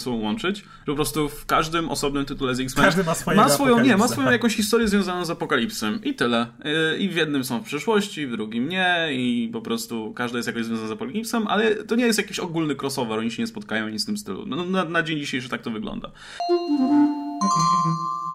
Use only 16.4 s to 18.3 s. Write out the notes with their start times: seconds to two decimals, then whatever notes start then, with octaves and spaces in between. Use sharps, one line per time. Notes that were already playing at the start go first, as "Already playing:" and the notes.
Already playing: F5
16.49 F4
16.68 D4
16.78 C4
16.89 D4
17.41 G3 C6
17.51 D6
17.55 E3
17.59 C6
17.69 F3
17.82 E3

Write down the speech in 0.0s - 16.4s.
sobą łączyć, że po prostu w każdym osobnym tytule z X-Men Każdy ma ma swoją, nie, ma swoją jakąś historię związaną z apokalipsem i tyle. Yy, I w jednym są w przyszłości, w drugim nie i po prostu każda jest jakoś związana z apokalipsem, ale to nie jest jakiś ogólny crossover, oni się nie spotkają nic w tym stylu. No, na, na dzień dzisiejszy tak to wygląda.